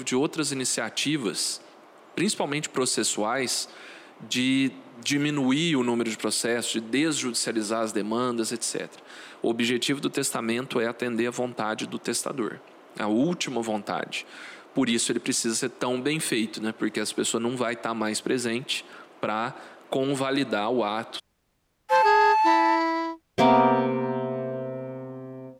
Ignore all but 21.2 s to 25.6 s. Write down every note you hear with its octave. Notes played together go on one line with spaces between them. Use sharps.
C5 A5
G#4
E4
C3 A#3 B3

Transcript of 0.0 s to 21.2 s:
de outras iniciativas principalmente processuais, de diminuir o número de processos, de desjudicializar as demandas, etc. O objetivo do testamento é atender a vontade do testador, a última vontade. Por isso ele precisa ser tão bem feito, né? porque as pessoas não vai estar mais presente para convalidar o ato